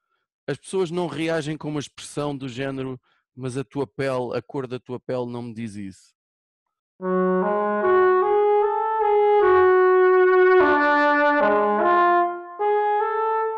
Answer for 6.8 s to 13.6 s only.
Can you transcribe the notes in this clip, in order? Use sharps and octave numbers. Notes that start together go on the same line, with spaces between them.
F#3
G#3
F#4
G#4
A4
G#4
F#4
D4
G#3
F4
G#4
A4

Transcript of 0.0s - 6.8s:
as pessoas não reagem com uma expressão do género, mas a tua pele, a cor da tua pele não me diz isso.